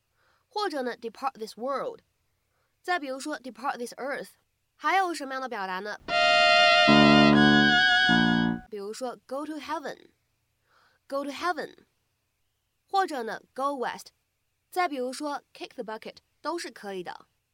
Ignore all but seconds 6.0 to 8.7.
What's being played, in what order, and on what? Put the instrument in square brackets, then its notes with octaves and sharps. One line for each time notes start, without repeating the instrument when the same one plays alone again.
[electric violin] D#5 F5
[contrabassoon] D2
[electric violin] F#5 G#6
[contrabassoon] A#1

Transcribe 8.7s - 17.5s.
比如说 go to heaven，go to heaven，或者呢 go west，再比如说 kick the bucket，都是可以的。